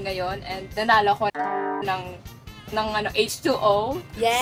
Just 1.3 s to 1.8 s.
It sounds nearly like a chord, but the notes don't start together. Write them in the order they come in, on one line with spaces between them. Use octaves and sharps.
D3 D#4 G3